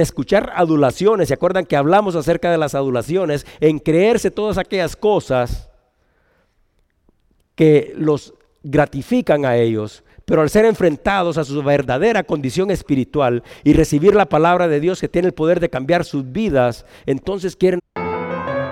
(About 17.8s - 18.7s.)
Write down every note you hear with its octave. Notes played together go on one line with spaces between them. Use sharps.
F2 A4
F2 B4
F2 C5
C3 C#5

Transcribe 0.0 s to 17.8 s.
escuchar adulaciones. ¿Se acuerdan que hablamos acerca de las adulaciones? En creerse todas aquellas cosas que los gratifican a ellos, pero al ser enfrentados a su verdadera condición espiritual y recibir la palabra de Dios que tiene el poder de cambiar sus vidas, entonces quieren